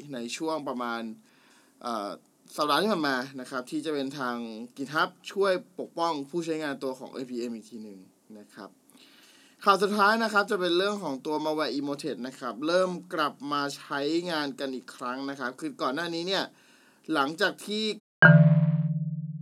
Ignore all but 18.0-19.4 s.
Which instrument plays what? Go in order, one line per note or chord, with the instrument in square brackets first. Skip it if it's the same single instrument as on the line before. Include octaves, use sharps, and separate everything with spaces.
[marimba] D3 E3